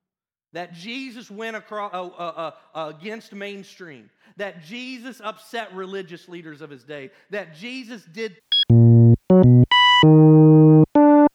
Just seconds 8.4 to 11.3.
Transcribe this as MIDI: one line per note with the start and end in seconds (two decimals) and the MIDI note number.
8.52 8.63 92
8.70 9.14 46
9.30 9.42 54
9.43 9.63 47
9.71 10.02 83
10.03 10.83 51
10.95 11.27 62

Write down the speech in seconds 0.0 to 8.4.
that Jesus went across, uh, uh, uh, against mainstream, that Jesus upset religious leaders of his day, that Jesus did